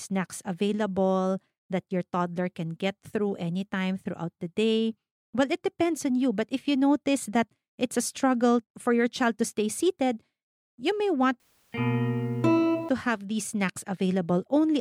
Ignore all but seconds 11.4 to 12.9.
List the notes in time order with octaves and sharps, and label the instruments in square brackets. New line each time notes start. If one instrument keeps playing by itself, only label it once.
[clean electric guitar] B2 A#3
[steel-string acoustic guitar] E4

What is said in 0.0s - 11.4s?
snacks available that your toddler can get through anytime throughout the day. Well, it depends on you, but if you notice that it's a struggle for your child to stay seated, you may want